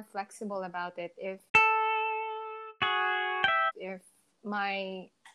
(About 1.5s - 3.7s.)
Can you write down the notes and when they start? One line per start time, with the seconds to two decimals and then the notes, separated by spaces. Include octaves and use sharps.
1.55 A4
2.82 F#4 G#4
3.44 E5 G5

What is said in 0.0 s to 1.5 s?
flexible about it. If